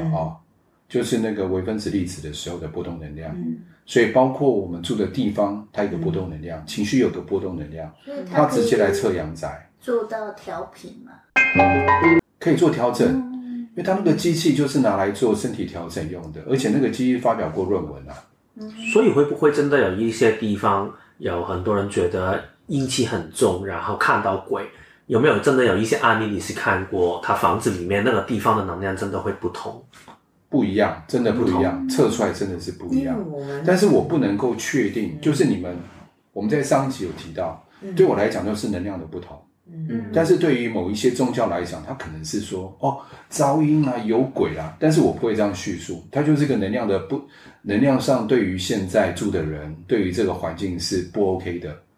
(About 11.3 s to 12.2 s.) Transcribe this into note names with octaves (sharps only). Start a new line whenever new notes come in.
G6 C7 D#7
F#2 D5 G5
G#4
A5 B5 A#6
E3 F4 C7